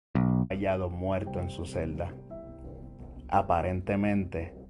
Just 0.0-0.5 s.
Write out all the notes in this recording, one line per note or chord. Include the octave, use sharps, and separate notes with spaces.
B1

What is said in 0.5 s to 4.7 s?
hallado muerto en su celda. Aparentemente